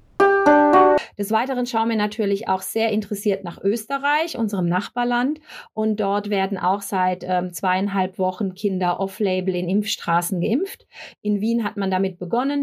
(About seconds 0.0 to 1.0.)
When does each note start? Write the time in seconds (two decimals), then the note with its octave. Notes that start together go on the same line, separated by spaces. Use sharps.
0.20 G4
0.46 D4
0.73 F#4